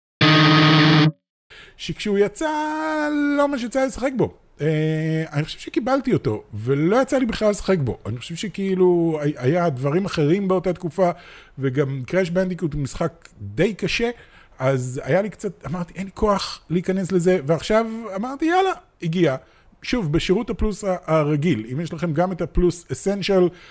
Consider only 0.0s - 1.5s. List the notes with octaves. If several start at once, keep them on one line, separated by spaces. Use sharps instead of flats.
D3 D#3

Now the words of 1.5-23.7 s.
שכשהוא יצא, לא ממש יצא לשחק בו. Uh, אני חושב שקיבלתי אותו, ולא יצא לי בכלל לשחק בו. אני חושב שכאילו היה דברים אחרים באותה תקופה, וגם Crash Bandicoot הוא משחק די קשה, אז היה לי קצת, אמרתי, אין לי כוח להיכנס לזה, ועכשיו אמרתי, יאללה, הגיע. שוב, בשירות הפלוס הרגיל, אם יש לכם גם את הפלוס Essential,